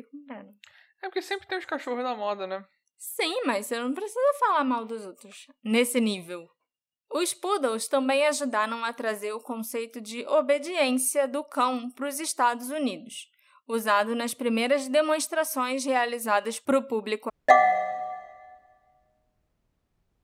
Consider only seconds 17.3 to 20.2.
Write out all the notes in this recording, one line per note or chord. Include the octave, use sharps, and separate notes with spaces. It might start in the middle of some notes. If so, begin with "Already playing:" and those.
D#5 F5 F#5 D6